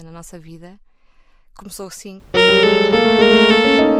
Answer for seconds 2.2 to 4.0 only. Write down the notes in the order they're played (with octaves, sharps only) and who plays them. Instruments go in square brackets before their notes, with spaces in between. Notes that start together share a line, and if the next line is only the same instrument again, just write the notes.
[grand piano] F#3 [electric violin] A#4
[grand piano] G3
[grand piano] G#3 [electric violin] A4
[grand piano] A#3 [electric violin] A4
[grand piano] A3
[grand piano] G#3 [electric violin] A#4
[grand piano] A3
[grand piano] A#3 [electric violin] A4
[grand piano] C#4
D#4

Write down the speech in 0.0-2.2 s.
na nossa vida. Começou assim